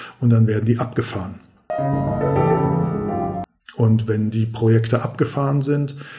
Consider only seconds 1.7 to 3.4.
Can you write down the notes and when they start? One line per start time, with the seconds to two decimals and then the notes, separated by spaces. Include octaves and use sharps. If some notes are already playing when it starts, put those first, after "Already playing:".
Already playing: D#5 F5
1.78 C#3
1.93 F#1
2.07 F#1
2.21 C#3 A4 B4
2.36 E2 G4 A4
2.50 C#3 G4 A4
2.64 E2
2.79 G#3
2.94 G#1
3.08 F#2 F4 G4
3.23 D#3 D#4 F4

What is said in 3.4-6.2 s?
Und wenn die Projekte abgefahren sind,